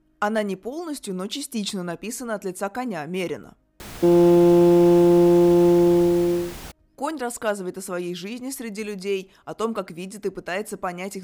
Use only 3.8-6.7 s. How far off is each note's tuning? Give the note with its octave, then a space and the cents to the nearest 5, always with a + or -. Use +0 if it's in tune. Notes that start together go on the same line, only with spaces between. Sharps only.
F3 -10